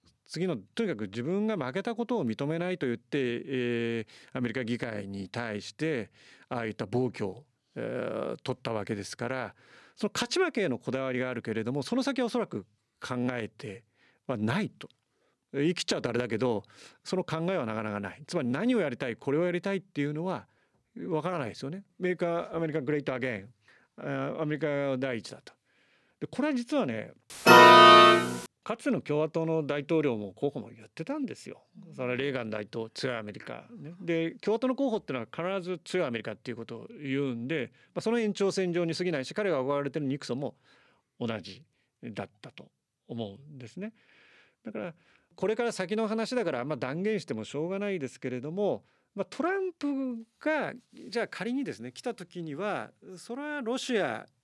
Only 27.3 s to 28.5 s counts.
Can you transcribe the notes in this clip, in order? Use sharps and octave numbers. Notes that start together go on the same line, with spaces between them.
B1 A3 F4 F#4 A#4 B4 D#5 A5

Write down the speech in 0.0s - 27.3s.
次のとにかく自分が負けたことを認めないと言って、えー、アメリカ議会に対してああいった暴挙を、えー、取ったわけですからその勝ち負けへのこだわりがあるけれどもその先はおそらく考えてはないと言い切っちゃうとあれだけどその考えはなかなかないつまり何をやりたいこれをやりたいっていうのはわからないですよね。Make America Great Again アメリカ第一だと。でこれは実はね